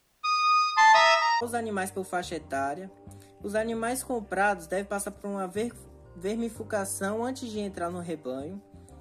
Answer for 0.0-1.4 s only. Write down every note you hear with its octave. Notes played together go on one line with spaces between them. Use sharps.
D#6
A5 C6
E5 A#5 D#6 E6
A#5